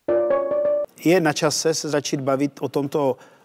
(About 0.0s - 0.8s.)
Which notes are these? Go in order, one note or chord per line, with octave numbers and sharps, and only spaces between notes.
F4 A#4 C#5 D5
C#5
D5
D5